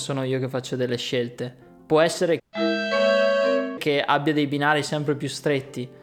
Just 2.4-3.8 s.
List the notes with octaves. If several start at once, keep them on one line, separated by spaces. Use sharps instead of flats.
G#3 E4 A#4 E5 G6
G#3 A#3 B4 C#5
C4 A#4 D5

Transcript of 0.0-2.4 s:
sono io che faccio delle scelte. Può essere